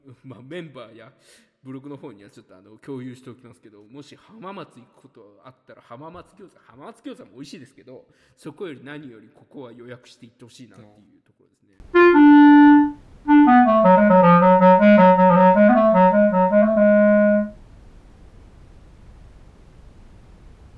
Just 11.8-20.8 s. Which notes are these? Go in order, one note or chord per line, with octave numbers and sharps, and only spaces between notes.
F4
D4
D4
B3
A3
F#3
G#3
F#3
F3
F#3
F#3
G#3
F#3
F#3
F3
F#3
G#3
B3
A3
F#3
G#3
F#3
G#3
A3
G#3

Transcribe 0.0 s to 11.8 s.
まあ、メンバーやブログの方にはちょっとあの共有しておきますけどもし浜松行くことあったら浜松餃子浜松餃子も美味しいですけどそこより何よりここは予約していってほしいなっていうところですね。